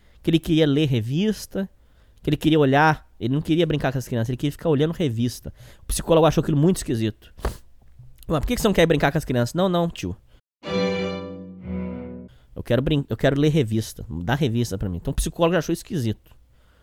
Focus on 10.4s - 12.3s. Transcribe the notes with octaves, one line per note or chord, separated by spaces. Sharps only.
F#2 E3 G3 D5
E2 B2 F#3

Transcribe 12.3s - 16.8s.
Eu quero, brin eu quero ler revista. Dá revista pra mim. Então o psicólogo já achou esquisito.